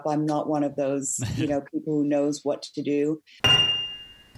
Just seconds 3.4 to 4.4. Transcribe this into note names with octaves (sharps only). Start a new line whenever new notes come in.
F7